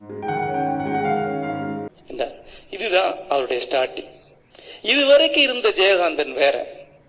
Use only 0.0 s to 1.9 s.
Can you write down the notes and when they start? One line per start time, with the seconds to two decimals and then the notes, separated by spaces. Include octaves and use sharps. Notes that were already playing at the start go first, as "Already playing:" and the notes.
Already playing: G#2
0.10 G#3
0.22 G5
0.28 D#3 F#5
0.42 F#5
0.47 C#4
0.54 G5
0.66 G#2
0.80 F#5
0.85 G#3 G5
0.94 F#5
1.04 D#3 F5
1.23 C#4
1.43 G#2 F5
1.62 G#3